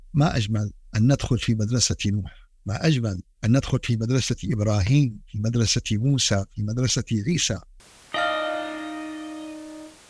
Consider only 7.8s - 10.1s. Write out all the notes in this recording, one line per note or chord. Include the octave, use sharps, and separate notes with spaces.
D#4 E4 D5 D#5 F5 F6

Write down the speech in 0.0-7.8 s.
ما أجمل أن ندخل في مدرسة نوح. ما أجمل أن ندخل في مدرسة إبراهيم في مدرسة موسى في مدرسة عيسى.